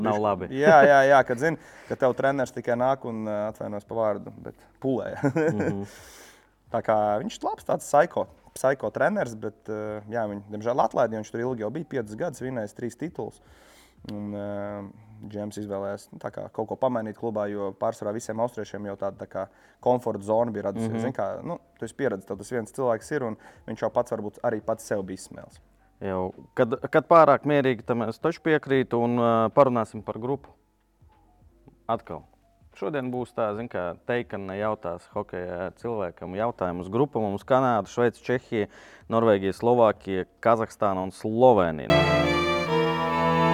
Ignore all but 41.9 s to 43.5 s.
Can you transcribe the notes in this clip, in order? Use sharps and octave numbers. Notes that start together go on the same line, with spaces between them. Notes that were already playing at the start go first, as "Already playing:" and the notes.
Already playing: E2 D3 F3 E5
D5
E2 E3 A#4
A4